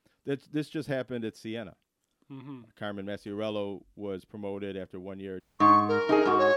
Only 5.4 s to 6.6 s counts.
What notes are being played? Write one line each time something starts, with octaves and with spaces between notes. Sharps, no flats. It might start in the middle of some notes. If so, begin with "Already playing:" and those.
G#2 C#6
A#4
D#4 G4 G#4
G#2 F#4
C#5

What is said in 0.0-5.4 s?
This, this just happened at Siena. Mhm. Carmen Maciariello was promoted after one year.